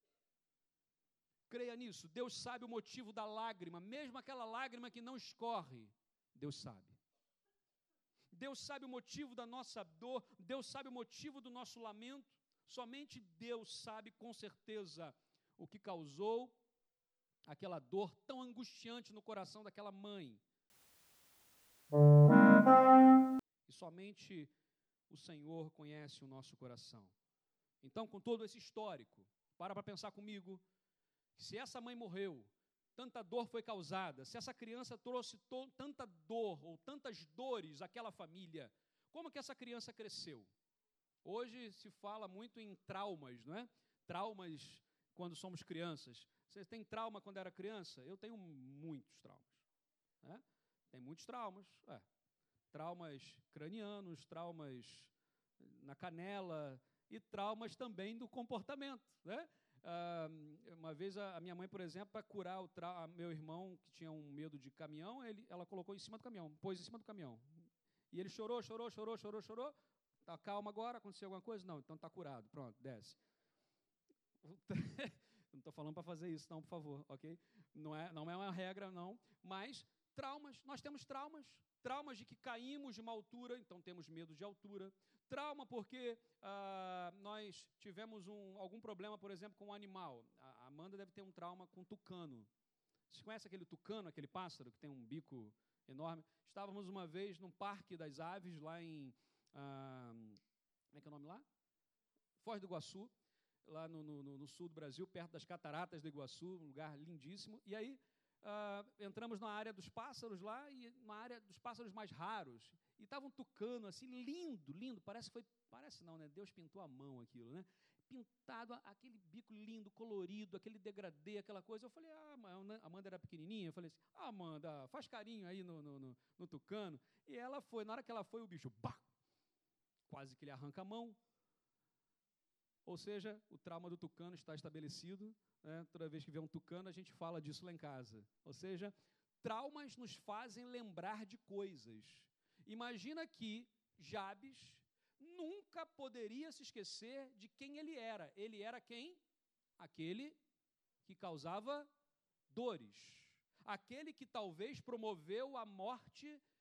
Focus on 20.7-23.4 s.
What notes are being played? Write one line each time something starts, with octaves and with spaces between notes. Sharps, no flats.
D3
D#3 G3 G#3 A#3 C4
C4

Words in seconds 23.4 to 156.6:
E somente o Senhor conhece o nosso coração. Então, com todo esse histórico, para para pensar comigo, se essa mãe morreu, tanta dor foi causada, se essa criança trouxe tanta dor ou tantas dores àquela família, como que essa criança cresceu? Hoje se fala muito em traumas, não é? Traumas quando somos crianças. Você tem trauma quando era criança? Eu tenho muitos traumas. Né? Tem muitos traumas. É. Traumas cranianos, traumas na canela e traumas também do comportamento. Né? Ah, uma vez a, minha mãe, por exemplo, para curar o tra... meu irmão que tinha um medo de caminhão, ele, ela colocou em cima do caminhão, pôs em cima do caminhão. E ele chorou, chorou, chorou, chorou, chorou. Tá calma agora, aconteceu alguma coisa? Não, então está curado. Pronto, desce. não estou falando para fazer isso, não, por favor, ok? Não é, não é uma regra, não. Mas traumas, nós temos traumas. Traumas de que caímos de uma altura, então temos medo de altura. Trauma porque ah, nós tivemos um, algum problema, por exemplo, com um animal. A Amanda deve ter um trauma com tucano. Você conhece aquele tucano, aquele pássaro que tem um bico enorme? Estávamos uma vez num parque das aves, lá em. Ah, como é que é o nome lá? Foz do Iguaçu, lá no, no, no, sul do Brasil, perto das cataratas do Iguaçu, um lugar lindíssimo. E aí ah, entramos na área dos pássaros lá, e na área dos pássaros mais raros. E estava um tucano assim, lindo, lindo. Parece que foi. Parece não, né? Deus pintou a mão aquilo, né? Pintado, aquele bico lindo, colorido, aquele degradê, aquela coisa. Eu falei, ah, a Amanda era pequenininha. Eu falei assim, ah, Amanda, faz carinho aí no, no, no, no tucano. E ela foi, na hora que ela foi, o bicho, bah, quase que ele arranca a mão. Ou seja, o trauma do tucano está estabelecido. Né? Toda vez que vê um tucano, a gente fala disso lá em casa. Ou seja, traumas nos fazem lembrar de coisas. Imagina que Jabes nunca poderia se esquecer de quem ele era. Ele era quem? Aquele que causava dores. Aquele que talvez promoveu a morte